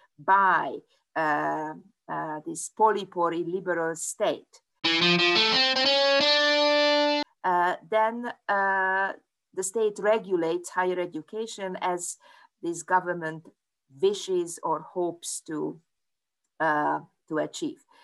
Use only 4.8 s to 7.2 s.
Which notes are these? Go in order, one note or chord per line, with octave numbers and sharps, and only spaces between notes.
E3
F3
F3
A3
C4
C4
C#4
D4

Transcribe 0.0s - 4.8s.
by uh, uh, this polypore liberal state,